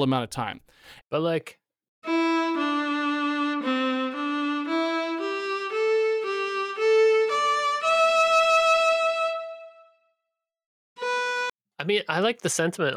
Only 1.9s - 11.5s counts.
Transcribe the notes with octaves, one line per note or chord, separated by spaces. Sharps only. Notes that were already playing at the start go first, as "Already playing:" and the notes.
E4
D4
C4
D4
E4
G4
A4
G4
A4
D5
E5
B4